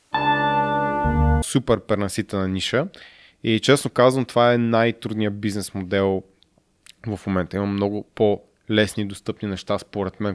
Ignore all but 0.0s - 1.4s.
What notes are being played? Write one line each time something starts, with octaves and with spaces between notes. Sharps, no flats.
C#2 D4 A5
D2 A#3